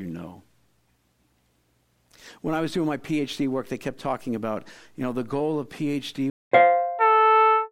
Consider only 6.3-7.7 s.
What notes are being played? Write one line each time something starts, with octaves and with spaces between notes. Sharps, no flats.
C5 F5
A4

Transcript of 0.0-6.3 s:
you know. When I was doing my PhD work, they kept talking about, you know, the goal of PhD